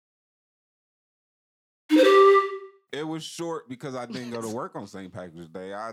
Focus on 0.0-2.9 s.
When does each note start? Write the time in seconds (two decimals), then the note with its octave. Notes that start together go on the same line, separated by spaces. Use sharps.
1.90 D#4
1.97 C5
2.04 G4